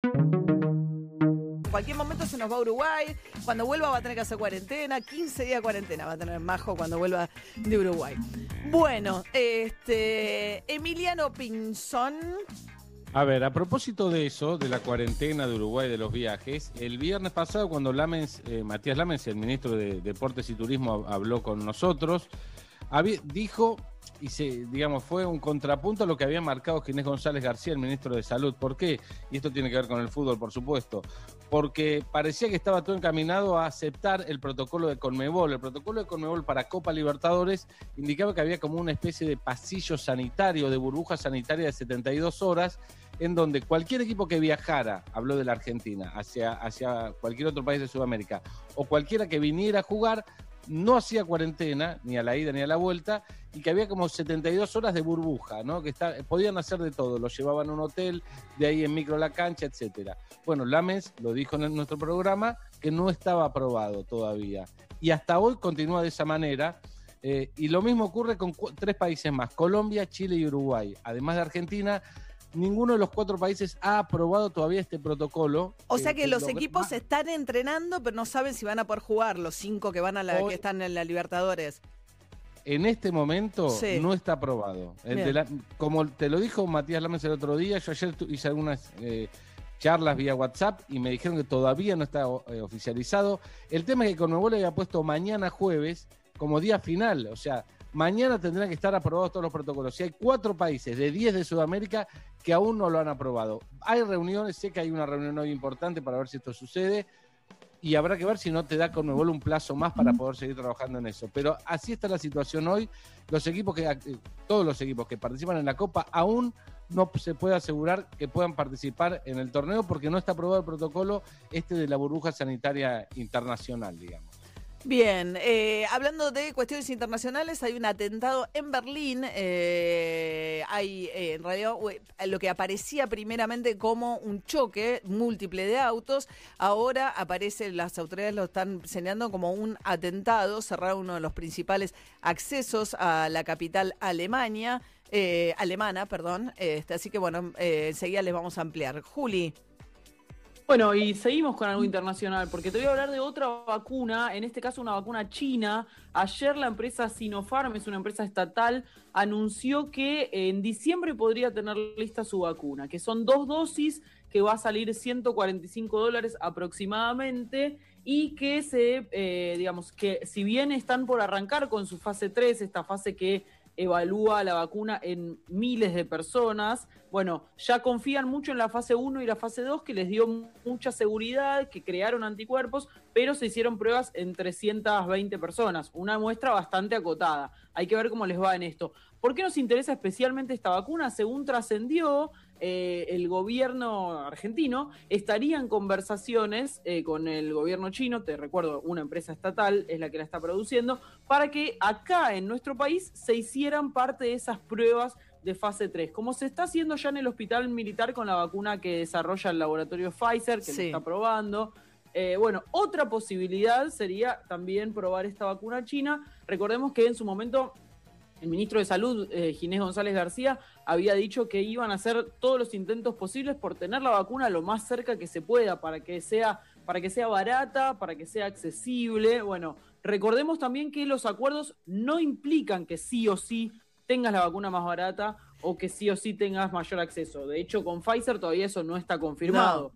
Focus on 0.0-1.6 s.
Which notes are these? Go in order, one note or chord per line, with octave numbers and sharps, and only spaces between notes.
B3
C#3
D#3
F#3
D#3
D#3
D#3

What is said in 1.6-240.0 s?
En cualquier momento se nos va a Uruguay, cuando vuelva va a tener que hacer cuarentena, 15 días de cuarentena va a tener Majo cuando vuelva de Uruguay. Bueno, este Emiliano Pinzón a ver, a propósito de eso, de la cuarentena de Uruguay, de los viajes, el viernes pasado cuando eh, Matías Lamens, el ministro de Deportes y Turismo, habló con nosotros, dijo, y se, digamos, fue un contrapunto a lo que había marcado Ginés González García, el ministro de Salud. ¿Por qué? Y esto tiene que ver con el fútbol, por supuesto. Porque parecía que estaba todo encaminado a aceptar el protocolo de Conmebol. El protocolo de Conmebol para Copa Libertadores indicaba que había como una especie de pasillo sanitario, de burbuja sanitaria de 72 horas, en donde cualquier equipo que viajara, habló de la Argentina, hacia, hacia cualquier otro país de Sudamérica, o cualquiera que viniera a jugar, no hacía cuarentena, ni a la ida ni a la vuelta, y que había como 72 horas de burbuja, ¿no? Que podían hacer de todo, lo llevaban a un hotel, de ahí en micro a la cancha, etcétera. Bueno, Lames lo dijo en nuestro programa que no estaba aprobado todavía. Y hasta hoy continúa de esa manera. Eh, y lo mismo ocurre con tres países más, Colombia, Chile y Uruguay. Además de Argentina, ninguno de los cuatro países ha aprobado todavía este protocolo. O sea que, los equipos están entrenando, pero no saben si van a poder jugar, los cinco que van a la que están en la Libertadores. En este momento no está aprobado. como te lo dijo Matías Lames el otro día, yo ayer hice algunas eh, charlas vía WhatsApp y me dijeron que todavía no está eh, oficializado. El tema es que Conmebol había puesto mañana jueves como día final, o sea, Mañana tendrán que estar aprobados todos los protocolos. Y hay cuatro países de 10 de Sudamérica que aún no lo han aprobado. Hay reuniones, sé que hay una reunión hoy importante para ver si esto sucede. Y habrá que ver si no te da Conmebol un plazo más para poder seguir trabajando en eso. Pero así está la situación hoy. Los equipos que, eh, todos los equipos que participan en la Copa aún no se puede asegurar que puedan participar en el torneo porque no está aprobado el protocolo este de la burbuja sanitaria internacional, digamos. Bien, eh, hablando de cuestiones internacionales, hay un atentado en Berlín. Eh, hay eh, en realidad lo que aparecía primeramente como un choque múltiple de autos, ahora aparece, las autoridades lo están señalando como un atentado, cerrar uno de los principales accesos a la capital Alemania, alemana, perdón. Este, así que bueno, enseguida les vamos a ampliar. Juli. Bueno, y seguimos con algo internacional, porque te voy a hablar de otra vacuna, en este caso una vacuna china. Ayer la empresa Sinopharm, es una empresa estatal, anunció que en diciembre podría tener lista su vacuna, que son dos dosis que va a salir 145 dólares aproximadamente y que se, eh, digamos, que si bien están por arrancar con su fase 3, esta fase que evalúa la vacuna en miles de personas. Bueno, ya confían mucho en la fase 1 y la fase 2, que les dio mucha seguridad, que crearon anticuerpos, pero se hicieron pruebas en 320 personas, una muestra bastante acotada. Hay que ver cómo les va en esto. ¿Por qué nos interesa especialmente esta vacuna? Según trascendió, eh, el gobierno argentino estaría en conversaciones eh, con el gobierno chino, te recuerdo, una empresa estatal es la que la está produciendo, para que acá en nuestro país se hicieran parte de esas pruebas de fase 3, como se está haciendo ya en el hospital militar con la vacuna que desarrolla el laboratorio Pfizer, que se está probando. Eh, bueno, otra posibilidad sería también probar esta vacuna china. Recordemos que en su momento el ministro de Salud, eh, Ginés González García, había dicho que iban a hacer todos los intentos posibles por tener la vacuna lo más cerca que se pueda, para que sea, para que sea barata, para que sea accesible. Bueno, recordemos también que los acuerdos no implican que sí o sí tengas la vacuna más barata o que sí o sí tengas mayor acceso. De hecho, con Pfizer todavía eso no está confirmado.